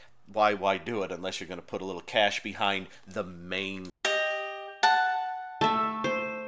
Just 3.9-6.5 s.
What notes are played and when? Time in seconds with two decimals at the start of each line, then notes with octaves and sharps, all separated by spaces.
4.05 G4 D#5
4.83 F#5 A5
5.61 A3 E5
6.04 C5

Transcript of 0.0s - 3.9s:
Why, why do it unless you're going to put a little cash behind the main